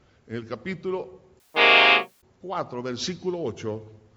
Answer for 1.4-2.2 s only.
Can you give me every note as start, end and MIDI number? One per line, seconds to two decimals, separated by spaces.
1.56 1.95 48
1.56 1.95 51
1.56 1.95 54
1.56 1.95 56
1.56 1.95 58